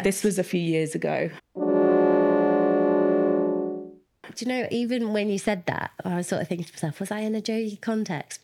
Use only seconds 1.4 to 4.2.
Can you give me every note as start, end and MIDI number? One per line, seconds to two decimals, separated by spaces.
1.59 3.98 53
1.59 3.98 54
1.59 3.98 56
1.59 3.98 62
1.59 3.98 66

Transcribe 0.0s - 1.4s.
This was a few years ago.